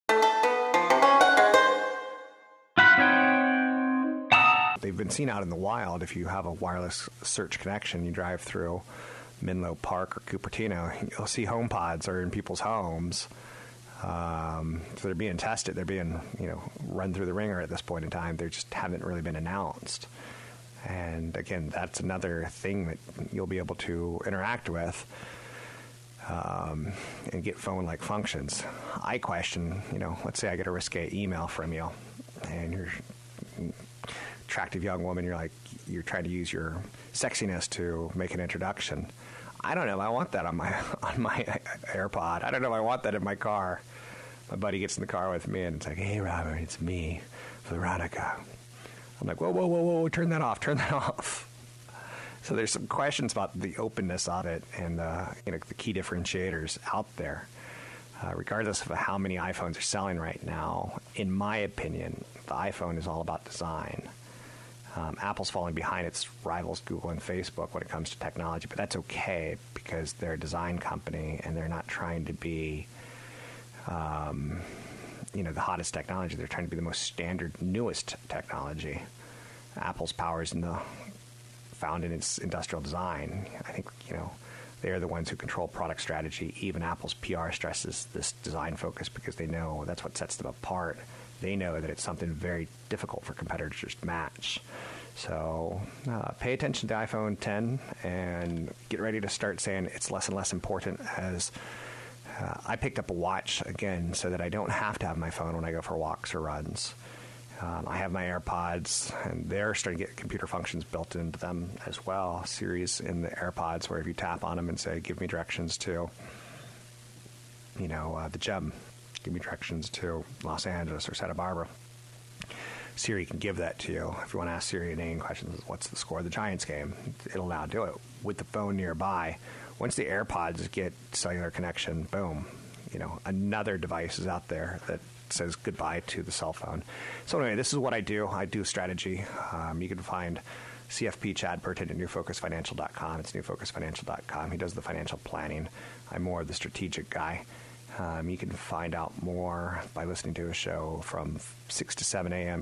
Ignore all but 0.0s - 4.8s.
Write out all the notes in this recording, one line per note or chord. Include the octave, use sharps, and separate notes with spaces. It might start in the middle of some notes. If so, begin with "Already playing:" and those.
A3
A4
B3
F3
C3
C#4
F#5
G#3
C5
F4 F#5 B5
C4 D#4 C#5 F#5 G5
F#5 A5 A#5 D#6 E6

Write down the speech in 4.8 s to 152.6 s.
They've been seen out in the wild. If you have a wireless search connection, you drive through Menlo Park or Cupertino, you'll see HomePods are in people's homes. Um, so they're being tested. They're being you know run through the ringer at this point in time. They just haven't really been announced. And again, that's another thing that you'll be able to interact with um, and get phone like functions. I question, you know, let's say I get a risque email from you and you're attractive young woman, you're like, you're trying to use your sexiness to make an introduction. I don't know if I want that on my on my AirPod. I don't know if I want that in my car. My buddy gets in the car with me and it's like, hey, Robert, it's me, Veronica. I'm like, whoa, whoa, whoa, whoa, turn that off, turn that off. So there's some questions about the openness of it and uh, you know the key differentiators out there. Uh, regardless of how many iPhones are selling right now, in my opinion, the iPhone is all about design. Um, Apple's falling behind its rivals, Google and Facebook, when it comes to technology, but that's okay because they're a design company and they're not trying to be, um, you know, the hottest technology. They're trying to be the most standard, newest technology. Apple's power is in the found in its industrial design. I think you know they are the ones who control product strategy. Even Apple's PR stresses this design focus because they know that's what sets them apart. They know that it's something very difficult for competitors to match. So uh, pay attention to iPhone 10 and get ready to start saying it's less and less important as. Uh, I picked up a watch again so that I don't have to have my phone when I go for walks or runs. Um, I have my AirPods, and they're starting to get computer functions built into them as well. Siri's in the AirPods, where if you tap on them and say, "Give me directions to," you know, uh, the gym, give me directions to Los Angeles or Santa Barbara. Siri can give that to you. If you want to ask Siri any questions, what's the score of the Giants game? It'll now do it with the phone nearby. Once the AirPods get cellular connection, boom, you know, another device is out there that says goodbye to the cell phone. So anyway, this is what I do. I do strategy. Um, you can find CFP Chad Burton at newfocusfinancial.com. It's newfocusfinancial.com. He does the financial planning. I'm more the strategic guy. Um, you can find out more by listening to a show from 6 to 7 a.m.